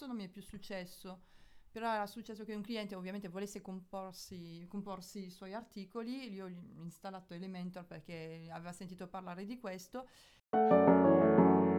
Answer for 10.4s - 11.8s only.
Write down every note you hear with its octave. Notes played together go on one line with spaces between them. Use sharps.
A3 F#5
F#2 D5
F#2 D5
E3 C#5
A3
F#2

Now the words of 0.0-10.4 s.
non mi è più successo, però era successo che un cliente ovviamente volesse comporsi, comporsi i suoi articoli, io ho installato Elementor perché aveva sentito parlare di questo